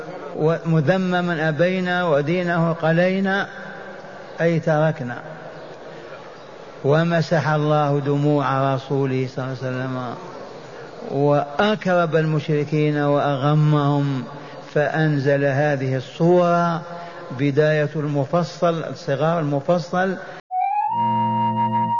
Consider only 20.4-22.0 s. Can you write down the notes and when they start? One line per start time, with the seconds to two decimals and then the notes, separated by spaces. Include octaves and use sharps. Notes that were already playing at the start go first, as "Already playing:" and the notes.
20.51 F#5
20.61 G5
20.71 G#5
20.81 A5
20.89 A#2 F3 A3 A#5